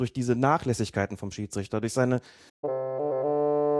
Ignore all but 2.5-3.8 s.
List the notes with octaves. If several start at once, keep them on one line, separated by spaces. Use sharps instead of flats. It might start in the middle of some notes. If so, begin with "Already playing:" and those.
D3
C3
D3
C3
D3